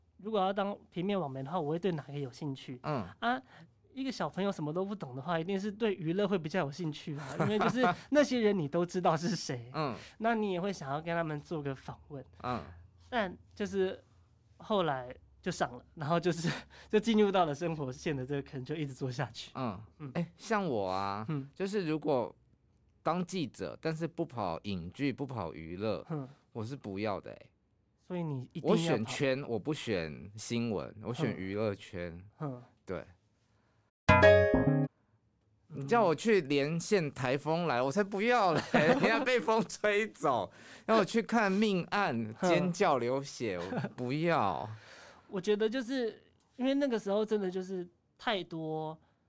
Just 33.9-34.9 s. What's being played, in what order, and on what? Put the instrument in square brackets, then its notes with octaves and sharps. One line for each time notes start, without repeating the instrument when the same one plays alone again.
[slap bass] F#2 [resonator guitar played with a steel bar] B2
[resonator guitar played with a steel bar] G#4 C#5 D#5
[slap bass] G#1 A#2 C4
D3 C4